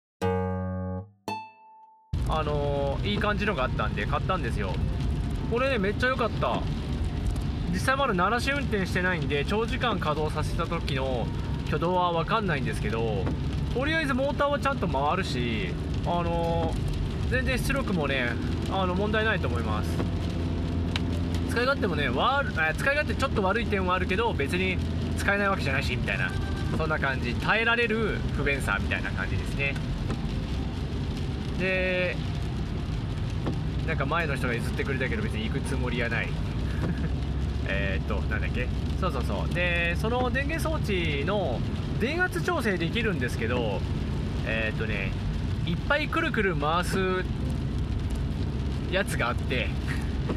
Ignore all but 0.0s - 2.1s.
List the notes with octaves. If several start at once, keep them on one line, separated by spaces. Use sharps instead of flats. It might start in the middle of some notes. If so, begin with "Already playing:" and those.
F#2
A5